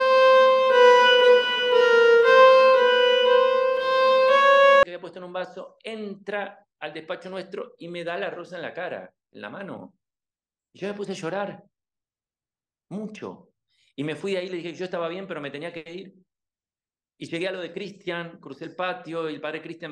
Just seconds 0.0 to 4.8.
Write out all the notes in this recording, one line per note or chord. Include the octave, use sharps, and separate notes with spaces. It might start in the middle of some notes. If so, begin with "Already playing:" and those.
Already playing: C5
B4
B4
A#4
C5
B4
C5
C5
C#5